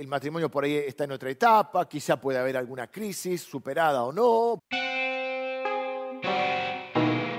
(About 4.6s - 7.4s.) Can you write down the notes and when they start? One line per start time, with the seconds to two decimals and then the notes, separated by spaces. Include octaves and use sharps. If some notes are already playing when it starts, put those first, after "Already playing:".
4.73 C4 F#5
5.65 G#4
6.24 F#3 G3 C4 F#4
6.95 B2 D#3 E3 G#3 A#3